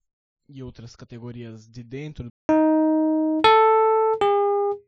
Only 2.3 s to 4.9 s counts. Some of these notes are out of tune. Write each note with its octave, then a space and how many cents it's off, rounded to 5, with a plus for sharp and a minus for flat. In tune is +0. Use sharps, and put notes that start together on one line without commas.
D#4 +10
A4 +5
G#4 -45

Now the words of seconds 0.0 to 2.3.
e outras categorias de dentro